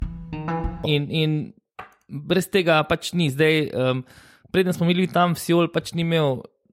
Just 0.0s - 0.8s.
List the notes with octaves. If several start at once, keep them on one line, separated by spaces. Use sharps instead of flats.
E3
D#3
E3
F3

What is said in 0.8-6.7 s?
In, in, in brez tega pač ni. Zdaj, um, preden smo bili tam, Siol pač ni imel.